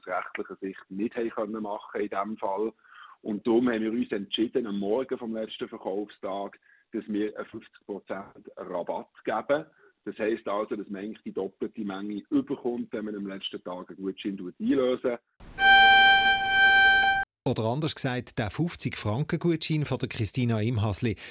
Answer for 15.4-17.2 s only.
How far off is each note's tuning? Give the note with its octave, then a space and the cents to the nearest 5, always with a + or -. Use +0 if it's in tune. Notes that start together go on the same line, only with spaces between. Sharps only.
G5 +0
G5 -5